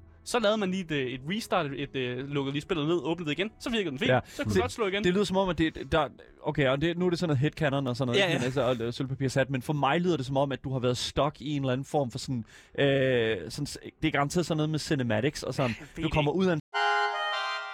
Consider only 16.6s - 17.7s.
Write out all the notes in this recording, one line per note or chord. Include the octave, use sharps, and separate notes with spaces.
G#4 F5 G5 A#5 C6 F#6
D#5
E5 G5 C6 D6 D#6 F6